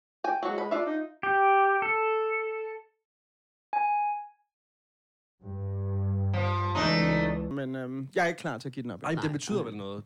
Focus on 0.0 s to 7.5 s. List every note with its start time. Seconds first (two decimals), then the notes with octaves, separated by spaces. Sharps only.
0.24 G5 G#5
0.43 F#3 G#3 F#4
0.58 B4 B5
0.71 D4 F4 E5
0.86 D#4
1.23 G4
1.82 A4
3.73 G#5
5.43 G2
6.33 F3
6.75 C#2 E3 A3 D4 D#4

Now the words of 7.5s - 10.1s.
men øhm, jeg er ikke klar til at give den op. Ej, Nej, det betyder nej. vel noget.